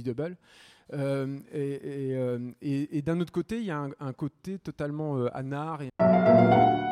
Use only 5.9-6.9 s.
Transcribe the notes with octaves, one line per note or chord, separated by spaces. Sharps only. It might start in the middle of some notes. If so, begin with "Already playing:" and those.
B1 E5
F5
A#2 F#3 B3 E5
F5
D2 F#5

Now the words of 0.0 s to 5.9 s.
Double. Euh, euh, et- d'un autre côté, il y a un, côté totalement euh, anard et